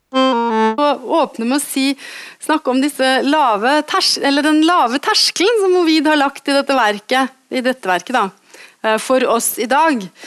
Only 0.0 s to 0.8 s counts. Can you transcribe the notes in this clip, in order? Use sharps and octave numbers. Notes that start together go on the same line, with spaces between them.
C4
A#3
A3